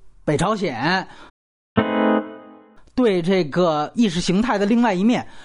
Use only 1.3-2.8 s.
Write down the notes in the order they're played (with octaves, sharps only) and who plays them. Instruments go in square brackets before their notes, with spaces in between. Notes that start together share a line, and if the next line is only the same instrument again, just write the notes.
[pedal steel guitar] A3 C4 D#4 G#4 B4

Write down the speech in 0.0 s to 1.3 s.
北朝鲜。